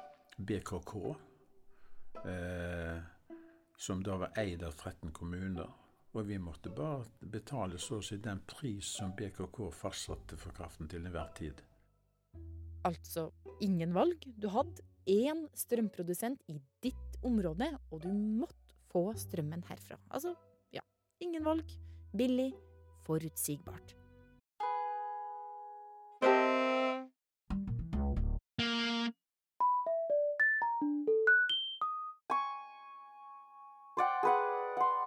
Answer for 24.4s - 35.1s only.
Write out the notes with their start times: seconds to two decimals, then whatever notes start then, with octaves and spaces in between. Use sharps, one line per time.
24.60 G#4 B4
26.22 C4 G4 A#4 C5 D#5 E5 A5
27.50 G3
27.67 A#2
27.79 E3
27.93 C#2
28.16 D1
28.59 A#3
29.60 B5
29.87 E5
30.10 D5
30.40 A6
30.62 A#5
30.82 D4
31.07 A4
31.27 F#6
31.50 G7
31.81 D#6
32.30 G#5 C#6
33.97 C5 D5 F#5 G5
34.23 G#4 B4 F#5
34.77 F#5 C6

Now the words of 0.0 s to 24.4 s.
BKK, eh, som da var eid av 13 kommuner. Og vi måtte bare betale så å si den pris som BKK fastsatte for kraften til enhver tid. Altså ingen valg. Du hadde én strømprodusent i ditt område, og du måtte få strømmen herfra. Altså, ja, ingen valg. Billig, forutsigbart.